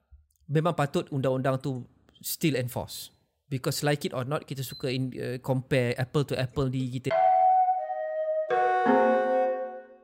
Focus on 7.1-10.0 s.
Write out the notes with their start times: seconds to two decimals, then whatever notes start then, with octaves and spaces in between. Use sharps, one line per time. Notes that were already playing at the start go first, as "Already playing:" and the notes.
7.11 E5 F#5
7.77 D#5
8.50 F#4 A#4 B4
8.86 A#3 C4 G#4 C5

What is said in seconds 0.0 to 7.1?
memang patut undang-undang tu still enforce. Because like it or not kita suka in, uh, compare apple to apple di kita